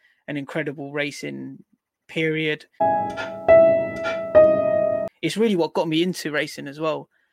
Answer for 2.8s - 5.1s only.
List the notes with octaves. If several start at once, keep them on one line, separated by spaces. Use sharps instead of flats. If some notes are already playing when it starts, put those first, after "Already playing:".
Already playing: E5 G#5
E5
D#5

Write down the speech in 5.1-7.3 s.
It's really what got me into racing as well.